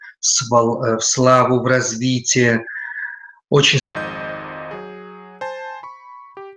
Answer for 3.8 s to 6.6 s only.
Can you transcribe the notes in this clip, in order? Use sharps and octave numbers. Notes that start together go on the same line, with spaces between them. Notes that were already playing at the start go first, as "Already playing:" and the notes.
G#1 F2 G#2 D#5 G6
F#3 G#4
C5 G#5 A5
B5 C#6
G4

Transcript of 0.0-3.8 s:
в славу, в развитие. Очень